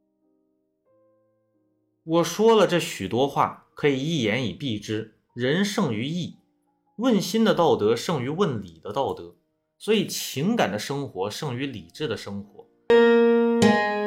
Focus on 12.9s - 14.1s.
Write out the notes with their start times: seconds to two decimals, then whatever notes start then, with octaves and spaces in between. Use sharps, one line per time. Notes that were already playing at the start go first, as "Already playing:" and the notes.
Already playing: A#3 A#4
13.62 G#3 G#4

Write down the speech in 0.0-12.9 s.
我说了这许多话，可以一言以蔽之：仁胜于义，问心的道德胜于问理的道德，所以情感的生活胜于理智的生活。